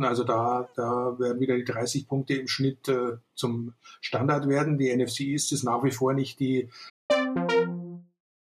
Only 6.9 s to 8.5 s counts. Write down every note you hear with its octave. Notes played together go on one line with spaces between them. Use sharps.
C4 D5
F3
A#4